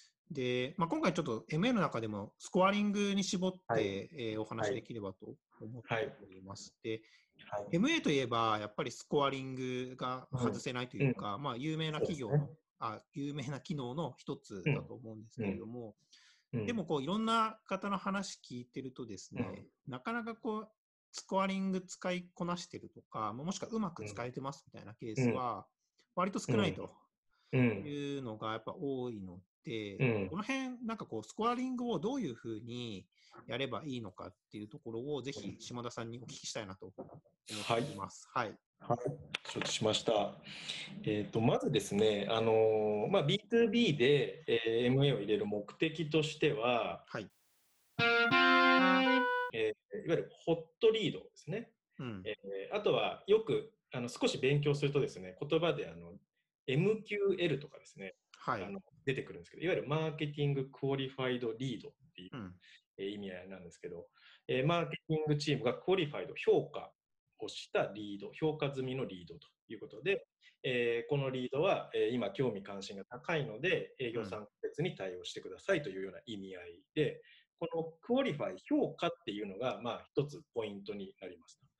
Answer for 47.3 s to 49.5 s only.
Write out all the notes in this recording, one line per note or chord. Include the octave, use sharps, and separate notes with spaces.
A#3 F5
C4 F4
F#3
B4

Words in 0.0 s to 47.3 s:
でまあ、今回ちょっと MA の中でもスコアリングに絞って、はいえーお話できればと思っております。ではい。MA といえばやっぱりスコアリングが外せないというか、まあ、有名な企業の、そうですあ有名な機能の一つだと思うんですけれども、うんでもこういろんな方の話聞いてるとですね、なかなかこう スコアリング使いこなしてるとか、もしくはうまく使えてますみたいなケースは割と少ないとうん。いうのがやっぱ多いので、うんこの辺なんかこうスコアリングをどういうふうにやればいいのかっていうところをぜひ島田さんにお聞きしたいなと思っています。はい。はい、承知しました。えー、とまずですね、あのーまあ、B2B で、えー MA を入れる目的としては、はい。